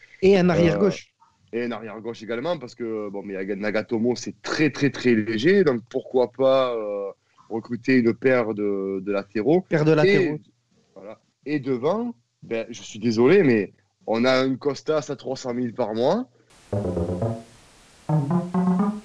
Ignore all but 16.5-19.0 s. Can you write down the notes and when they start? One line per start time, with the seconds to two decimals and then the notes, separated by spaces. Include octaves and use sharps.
16.73 G#2
16.84 F#2
16.97 F2
17.08 F#2
17.22 A#2
18.09 D#3
18.19 C#3
18.30 F3
18.54 F#3
18.67 F#3
18.79 G#3